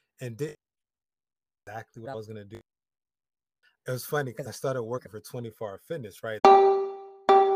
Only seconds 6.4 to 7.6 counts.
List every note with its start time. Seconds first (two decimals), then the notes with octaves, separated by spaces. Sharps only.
6.45 G4
7.29 G4